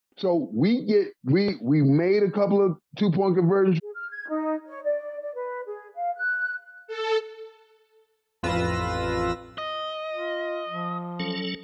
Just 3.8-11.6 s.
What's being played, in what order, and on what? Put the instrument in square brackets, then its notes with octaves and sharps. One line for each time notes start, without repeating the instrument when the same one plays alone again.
[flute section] G#4
F6
G#6
D#4
C#5
D5
D5
B4
G#4
F5
F#6
[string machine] A4
[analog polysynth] A1 F2 F4 B4 E6 A#6
[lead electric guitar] D#5
[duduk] F4
F3
[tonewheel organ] F#3 C#4 A4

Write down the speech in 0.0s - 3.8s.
So we get we we made a couple of two point conversions.